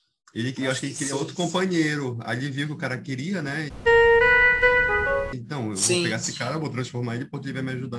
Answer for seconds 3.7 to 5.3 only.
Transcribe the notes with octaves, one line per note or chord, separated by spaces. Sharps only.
A#4
B4
B4
G#4
C#5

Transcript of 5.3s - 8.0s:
Então, eu sim, vou pegar esse cara, vou transformar ele, porque ele vai me ajudar